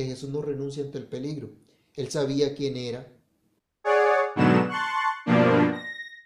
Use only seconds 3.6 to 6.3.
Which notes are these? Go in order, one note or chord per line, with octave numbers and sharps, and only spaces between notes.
G#4 C#5 D5 F#5
G#2 B2 D3 F#3 B3 E7
A5 C6 C#6 F#6
G2 B2 F3 A#3 D4
A#6